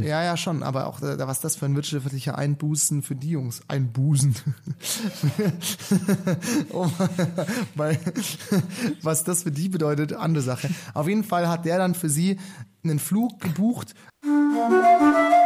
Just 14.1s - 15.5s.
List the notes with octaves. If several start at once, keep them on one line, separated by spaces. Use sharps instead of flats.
D4
A#3
F#4
F5
D4
E5
F5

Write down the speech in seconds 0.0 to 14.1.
Ja, ja, schon. Aber auch, äh, was das für ein wirtschaftlicher Einbußen für die Jungs. Einbußen. oh, weil, was das für die bedeutet, andere Sache. Auf jeden Fall hat der dann für sie einen Flug gebucht